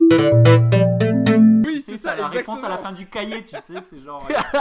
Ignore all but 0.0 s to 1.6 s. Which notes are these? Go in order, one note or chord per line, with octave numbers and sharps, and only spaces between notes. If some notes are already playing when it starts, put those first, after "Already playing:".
Already playing: E4
E3
D3
A#2
E3
F3 G3
A3
C4
A3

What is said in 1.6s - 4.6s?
oui, c'est ça. La réponse à la fin du cahier, tu sais, c'est genre